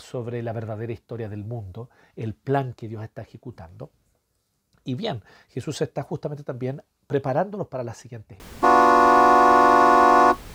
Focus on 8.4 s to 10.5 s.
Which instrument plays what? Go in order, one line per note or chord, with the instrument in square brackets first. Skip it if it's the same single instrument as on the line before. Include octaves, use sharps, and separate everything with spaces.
[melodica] B3 D4 F4 F#4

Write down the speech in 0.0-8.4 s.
sobre la verdadera historia del mundo, el plan que Dios está ejecutando. Y bien, Jesús está justamente también preparándolos para las siguientes